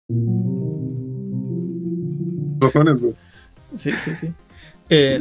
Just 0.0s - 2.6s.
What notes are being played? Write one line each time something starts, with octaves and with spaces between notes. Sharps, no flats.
A#2
F#3
C3
D#3
C3
C3
G3
C3
F3
F3
F3
D3
F3
D3